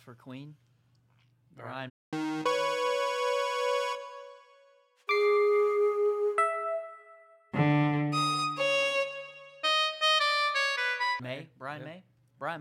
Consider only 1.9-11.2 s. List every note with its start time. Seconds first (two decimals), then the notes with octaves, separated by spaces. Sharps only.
2.13 D#3
2.46 B4 C#5 C#6
5.09 G#4 D6 C7
6.38 E5
7.55 D3
8.14 D#6
8.58 C#5
9.64 D#5
10.02 D#5
10.20 D5
10.55 C#5
10.77 B4
11.00 B5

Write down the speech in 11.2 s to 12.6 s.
Brian May. May. Brian Yeah. May. Brian